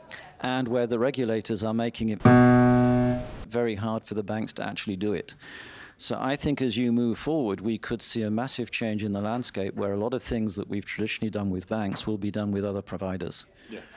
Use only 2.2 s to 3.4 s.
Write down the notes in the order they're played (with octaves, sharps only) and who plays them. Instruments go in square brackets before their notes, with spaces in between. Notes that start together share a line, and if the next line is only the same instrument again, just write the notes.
[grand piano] B2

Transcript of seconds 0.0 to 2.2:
and where the regulators are making it